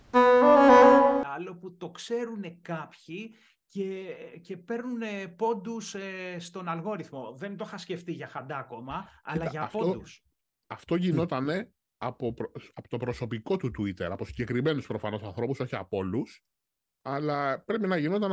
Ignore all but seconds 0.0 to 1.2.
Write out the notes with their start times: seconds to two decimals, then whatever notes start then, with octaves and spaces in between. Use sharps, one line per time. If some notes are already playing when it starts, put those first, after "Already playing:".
0.15 B3
0.42 D4
0.56 C#4
0.69 B3
0.83 C#4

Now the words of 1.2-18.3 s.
άλλο που το ξέρουν κάποιοι και, και παίρνουν πόντους ε, στον αλγόριθμο. Δεν το είχα σκεφτεί για χαντάκομα, αλλά για αυτό, πόντους. Αυτό γινόταν από, από το προσωπικό του Twitter, από συγκεκριμένους προφανώς ανθρώπους, όχι από όλους, αλλά πρέπει να γινόταν